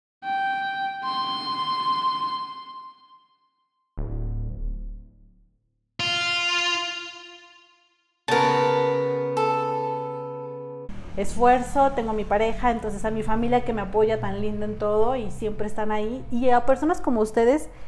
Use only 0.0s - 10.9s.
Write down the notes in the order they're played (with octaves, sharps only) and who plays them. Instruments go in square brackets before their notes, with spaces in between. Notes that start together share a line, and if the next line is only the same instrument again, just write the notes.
[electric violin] G5
C6
[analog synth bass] D1
[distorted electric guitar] F4
[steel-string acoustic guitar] C#3 B3 [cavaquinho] A#4 A5
[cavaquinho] A4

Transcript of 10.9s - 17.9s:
esfuerzo, tengo mi pareja, entonces a mi familia que me apoya tan linda en todo y siempre están ahí y a personas como ustedes